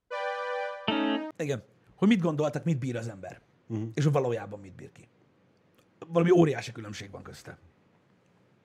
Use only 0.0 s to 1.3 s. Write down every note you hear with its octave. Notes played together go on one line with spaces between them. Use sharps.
B4 D5 G5
A3 C#4 D#4